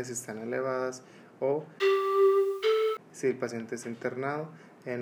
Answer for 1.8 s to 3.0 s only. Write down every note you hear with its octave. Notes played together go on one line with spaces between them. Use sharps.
G4
A4